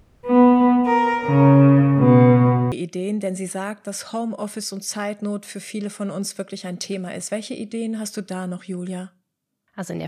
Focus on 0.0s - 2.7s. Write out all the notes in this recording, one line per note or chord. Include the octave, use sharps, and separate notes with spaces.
B3
A#4
C#3
B2